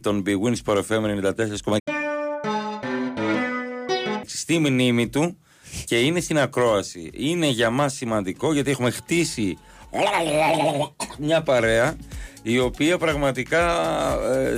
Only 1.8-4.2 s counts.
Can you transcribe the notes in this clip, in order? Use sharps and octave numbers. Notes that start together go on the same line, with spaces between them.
D4
G#3
B2
G#2
B3
F#4
G#3